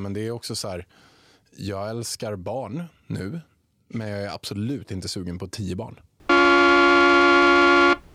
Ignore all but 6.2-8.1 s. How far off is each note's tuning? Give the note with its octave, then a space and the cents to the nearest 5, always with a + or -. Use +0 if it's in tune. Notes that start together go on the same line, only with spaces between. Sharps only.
C#4 +35 F4 +0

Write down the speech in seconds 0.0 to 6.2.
Men det är också så här, jag älskar barn nu. Men jag är absolut inte sugen på tio barn.